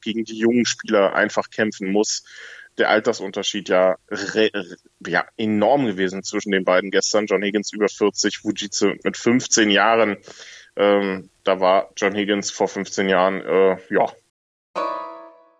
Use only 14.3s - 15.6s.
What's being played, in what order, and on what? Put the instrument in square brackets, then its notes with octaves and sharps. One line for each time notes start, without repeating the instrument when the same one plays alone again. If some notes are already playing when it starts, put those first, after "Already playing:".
[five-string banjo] D#4 E4 B4 C#5 D5